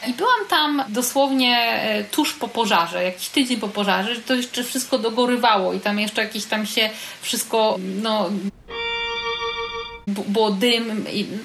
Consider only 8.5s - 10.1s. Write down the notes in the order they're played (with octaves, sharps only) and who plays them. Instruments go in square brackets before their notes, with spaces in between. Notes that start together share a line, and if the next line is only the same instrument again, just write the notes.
[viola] A#4 D6